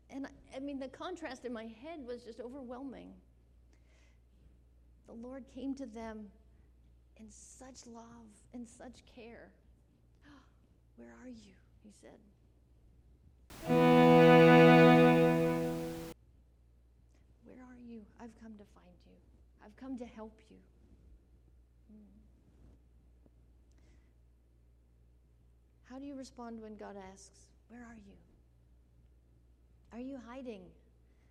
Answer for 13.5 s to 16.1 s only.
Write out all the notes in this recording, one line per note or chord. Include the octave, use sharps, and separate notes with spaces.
E3 B3